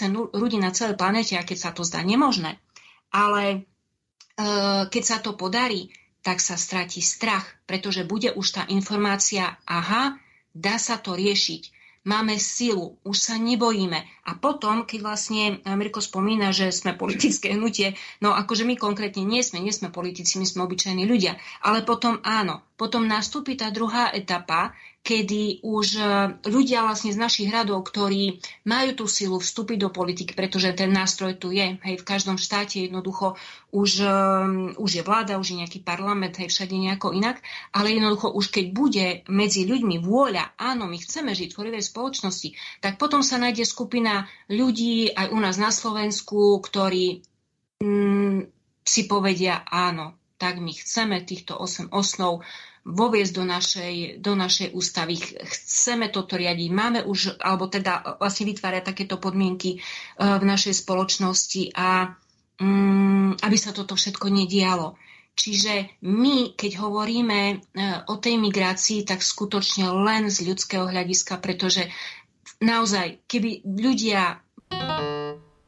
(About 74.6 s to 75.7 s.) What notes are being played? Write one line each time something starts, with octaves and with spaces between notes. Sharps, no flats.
F#4
C4
D#4
D3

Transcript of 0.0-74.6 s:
ľudí na celej planete, a keď sa to zdá nemožné, ale e, keď sa to podarí, tak sa stratí strach, pretože bude už tá informácia, aha, dá sa to riešiť máme silu, už sa nebojíme. A potom, keď vlastne Mirko spomína, že sme politické hnutie, no akože my konkrétne nie sme, nie sme politici, my sme obyčajní ľudia, ale potom áno, potom nastúpi tá druhá etapa, kedy už e, ľudia vlastne z našich radov, ktorí majú tú silu vstúpiť do politiky, pretože ten nástroj tu je, hej, v každom štáte jednoducho už, um, už je vláda, už je nejaký parlament, hej, všade nejako inak, ale jednoducho už keď bude medzi ľuďmi vôľa, áno, my chceme žiť v tvorivej spoločnosti, tak potom sa nájde skupina ľudí aj u nás na Slovensku, ktorí mm, si povedia áno, tak my chceme týchto 8 osnov voviesť do našej, do našej ústavy. Chceme toto riadiť. Máme už, alebo teda vlastne vytvárať takéto podmienky e, v našej spoločnosti a um, aby sa toto všetko nedialo. Čiže my, keď hovoríme e, o tej migrácii, tak skutočne len z ľudského hľadiska, pretože naozaj, keby ľudia